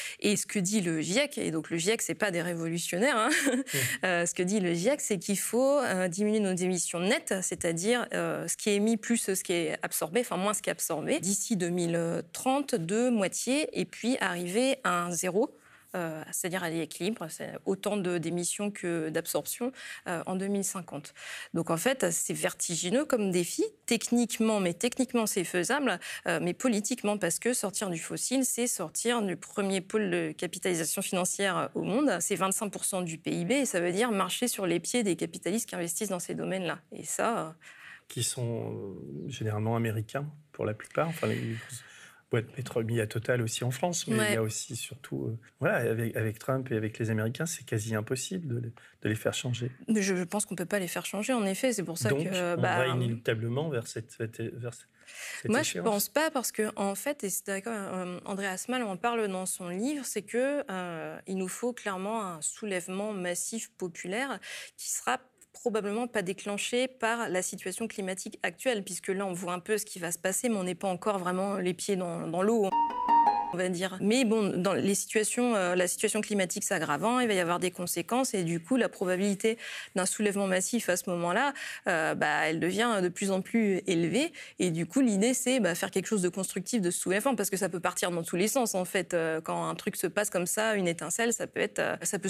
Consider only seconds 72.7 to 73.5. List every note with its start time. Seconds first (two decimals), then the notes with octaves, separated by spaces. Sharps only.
72.71 D4 A#5
72.90 B4 B5
73.08 D4 A#5
73.26 B4 G#5